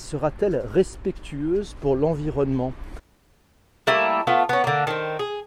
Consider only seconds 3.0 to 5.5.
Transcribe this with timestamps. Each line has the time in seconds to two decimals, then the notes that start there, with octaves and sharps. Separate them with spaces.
3.87 G3 A3 A#3 E4
4.27 A3 B3 F4
4.49 B3 C#4
4.64 D3 A#3
4.87 D#3 C4
5.19 G#4